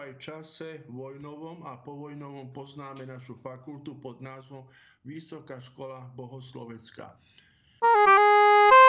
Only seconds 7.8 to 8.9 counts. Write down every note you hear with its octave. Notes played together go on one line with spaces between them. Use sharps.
A#4
G#4
G4
G#4
C5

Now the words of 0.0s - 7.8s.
aj v čase vojnovom a povojnovom poznáme našu fakultu pod názvom Vysoká škola bohoslovecká.